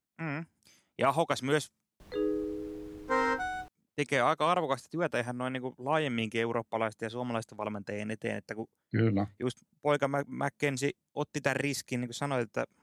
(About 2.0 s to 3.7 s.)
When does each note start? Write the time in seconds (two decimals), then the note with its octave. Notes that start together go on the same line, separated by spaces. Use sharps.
2.12 D#4 G#4 B4
3.10 C4 A#4 C5
3.39 F#5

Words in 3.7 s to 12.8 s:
tekee aika arvokasta työtä ihan noin niin kuin laajemminkin eurooppalaisten ja suomalaisten valmentajien eteen, että kun Kyllä. just poika McKenzie otti tämän riskin, niin kuin sanoit, että